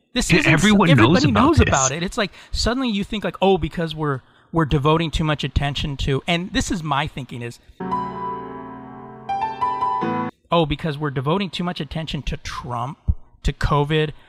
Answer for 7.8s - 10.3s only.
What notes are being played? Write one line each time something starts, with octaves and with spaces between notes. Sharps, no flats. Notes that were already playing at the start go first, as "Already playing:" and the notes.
Already playing: D2 C3 F#3
B5
G5
A5
B5
B5
A2 E3 B3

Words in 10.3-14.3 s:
oh, because we're devoting too much attention to Trump, to COVID,